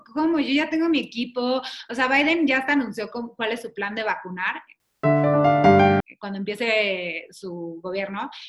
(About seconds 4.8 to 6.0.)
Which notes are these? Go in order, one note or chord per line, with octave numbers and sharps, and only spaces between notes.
D3 E5
D5
D4
F5
G2 F5
G5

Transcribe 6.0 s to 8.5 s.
cuando empiece su gobierno